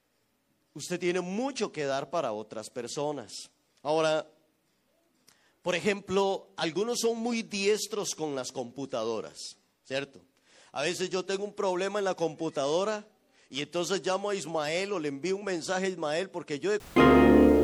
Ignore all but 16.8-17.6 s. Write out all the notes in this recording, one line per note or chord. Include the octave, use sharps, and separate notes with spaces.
D2 C4 F4 G#4 A#4 D#5 A#5